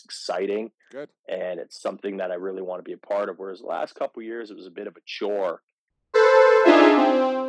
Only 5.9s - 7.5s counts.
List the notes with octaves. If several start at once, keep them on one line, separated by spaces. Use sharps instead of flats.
A4 B4 C5
D4 D#4 F4 G#4 E5
C4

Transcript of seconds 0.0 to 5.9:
exciting. Good. And it's something that I really want to be a part of. Whereas the last couple of years, it was a bit of a chore.